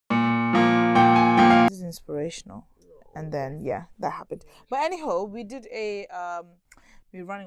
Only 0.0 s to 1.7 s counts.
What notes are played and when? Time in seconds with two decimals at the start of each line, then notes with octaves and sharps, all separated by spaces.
0.10 A#2
0.53 F3 A#3
0.95 A#2 G5
1.16 G#5
1.37 F3 A#3 G5
1.50 F5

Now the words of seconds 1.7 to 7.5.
is inspirational. Oh, And then yeah, that happened. But anyhow, we did a um, we're running